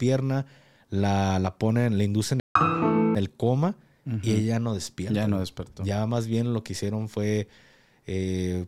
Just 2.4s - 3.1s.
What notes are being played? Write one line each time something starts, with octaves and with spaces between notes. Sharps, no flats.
D#6
E3 E6
A3